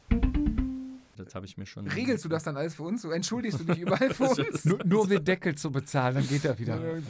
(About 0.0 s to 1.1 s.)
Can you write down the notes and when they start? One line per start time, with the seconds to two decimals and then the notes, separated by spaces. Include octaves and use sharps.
0.11 A#3
0.23 C4
0.34 D4
0.46 A3
0.58 C4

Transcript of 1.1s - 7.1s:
Das habe ich mir schon. regelst du das dann alles für uns? So entschuldigst du dich überall für uns? nur, nur den Deckel zu bezahlen, dann geht er wieder.